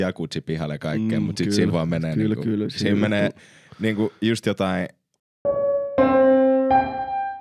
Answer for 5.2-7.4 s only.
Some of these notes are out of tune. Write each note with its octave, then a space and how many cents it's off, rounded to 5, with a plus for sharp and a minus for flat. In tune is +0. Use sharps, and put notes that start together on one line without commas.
C#5 +25
C4 +15
G5 +10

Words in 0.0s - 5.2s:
jakutsi pihalle ja kaikkea, Mm, mutta sitten kyllä. siinä vaan menee Kyllä, niinku, kyllä, siinä, siinä menee niinku just jotain